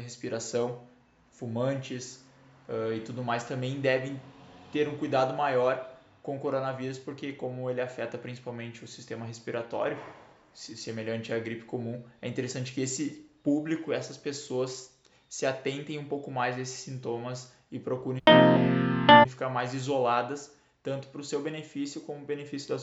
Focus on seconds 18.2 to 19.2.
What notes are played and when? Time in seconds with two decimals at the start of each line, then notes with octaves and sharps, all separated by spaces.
18.27 C3 F3 A#3 D#4
19.09 A#2 D4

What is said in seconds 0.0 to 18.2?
respiração, fumantes uh, e tudo mais também devem ter um cuidado maior com o coronavírus, porque como ele afeta principalmente o sistema respiratório, semelhante à gripe comum, é interessante que esse público, essas pessoas se atentem um pouco mais a esses sintomas e procurem